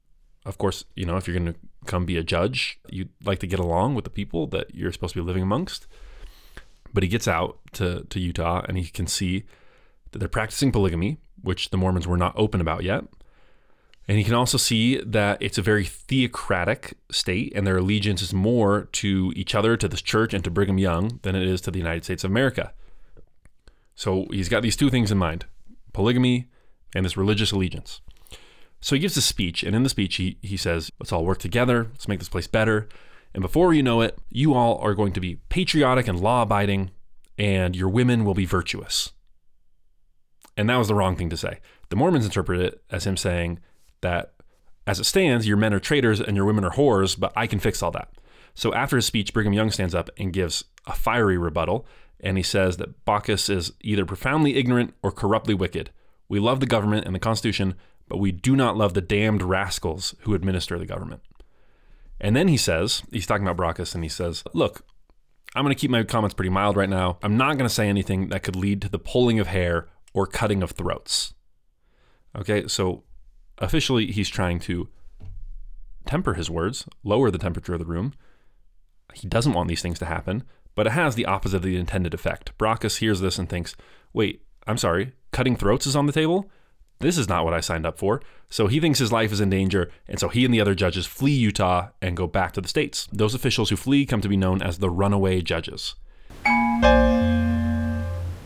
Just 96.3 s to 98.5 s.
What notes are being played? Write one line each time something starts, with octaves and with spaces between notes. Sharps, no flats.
A#3 G#5 B5 C#7
A#1 C5 D5 G#5
F2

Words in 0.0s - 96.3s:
of course, you know, if you're going to come be a judge, you'd like to get along with the people that you're supposed to be living amongst. But he gets out to, to Utah and he can see that they're practicing polygamy, which the Mormons were not open about yet. And he can also see that it's a very theocratic state and their allegiance is more to each other, to this church, and to Brigham Young than it is to the United States of America. So he's got these two things in mind polygamy and this religious allegiance. So he gives a speech, and in the speech, he, he says, Let's all work together, let's make this place better. And before you know it, you all are going to be patriotic and law abiding, and your women will be virtuous. And that was the wrong thing to say. The Mormons interpret it as him saying that as it stands, your men are traitors and your women are whores, but I can fix all that. So after his speech, Brigham Young stands up and gives a fiery rebuttal, and he says that Brocchus is either profoundly ignorant or corruptly wicked. We love the government and the Constitution, but we do not love the damned rascals who administer the government. And then he says, he's talking about Brocchus, and he says, Look, I'm going to keep my comments pretty mild right now. I'm not going to say anything that could lead to the pulling of hair or cutting of throats. Okay, so officially, he's trying to temper his words, lower the temperature of the room. He doesn't want these things to happen, but it has the opposite of the intended effect. Brocchus hears this and thinks, wait, I'm sorry, cutting throats is on the table? This is not what I signed up for. So he thinks his life is in danger, and so he and the other judges flee Utah and go back to the States. Those officials who flee come to be known as the runaway judges.